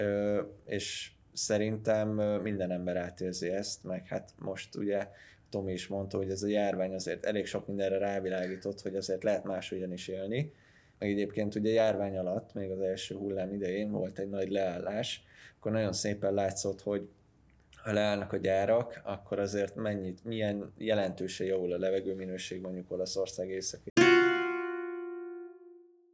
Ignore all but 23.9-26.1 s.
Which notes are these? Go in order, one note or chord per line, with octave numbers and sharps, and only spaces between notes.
F4 F#4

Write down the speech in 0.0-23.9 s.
és szerintem minden ember átérzi ezt, meg hát most ugye Tomi is mondta, hogy ez a járvány azért elég sok mindenre rávilágított, hogy azért lehet máshogyan is élni. Meg egyébként ugye járvány alatt, még az első hullám idején volt egy nagy leállás, akkor nagyon szépen látszott, hogy ha leállnak a gyárak, akkor azért mennyit, milyen jelentősen javul a levegőminőség mondjuk Olaszország északi